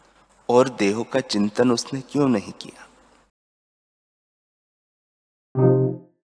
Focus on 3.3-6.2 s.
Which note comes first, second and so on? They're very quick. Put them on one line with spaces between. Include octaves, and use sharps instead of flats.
C3 D#4 F3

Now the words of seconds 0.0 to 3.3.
और देहों का चिंतन उसने क्यों नहीं किया?